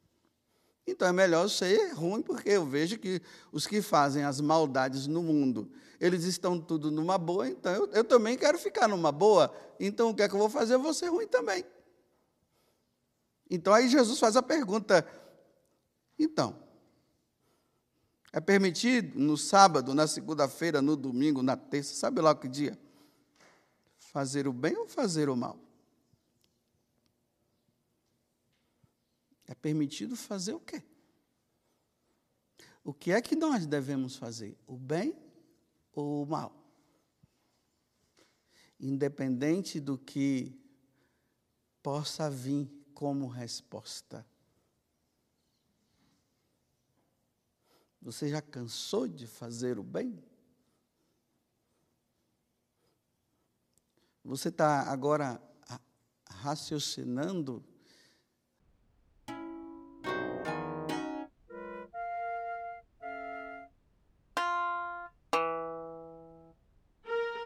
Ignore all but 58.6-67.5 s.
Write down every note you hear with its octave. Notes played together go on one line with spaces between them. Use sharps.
C#4 E4
B1 G2 C3 D#4 F#4 C5
E2 D#3 F3 B3 G#5
C#4 D#4 F#4
F#3 G#3 F4 A#4 B4
A#4 F5
C#4 A4 E5 F5
F4
E3
A#4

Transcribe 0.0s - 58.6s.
então é melhor ser ruim, porque eu vejo que os que fazem as maldades no mundo, eles estão tudo numa boa, então eu, eu também quero ficar numa boa. Então o que é que eu vou fazer? Eu vou ser ruim também. Então aí Jesus faz a pergunta: então, É permitido no sábado, na segunda-feira, no domingo, na terça, sabe lá que dia? Fazer o bem ou fazer o mal? É permitido fazer o quê? O que é que nós devemos fazer? O bem ou o mal? Independente do que possa vir como resposta. Você já cansou de fazer o bem? Você está agora raciocinando